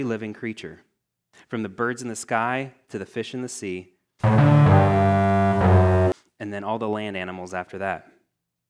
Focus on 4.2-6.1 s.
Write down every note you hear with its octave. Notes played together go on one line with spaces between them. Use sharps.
A2
D3
G2
F#2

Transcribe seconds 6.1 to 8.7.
and then all the land animals after that.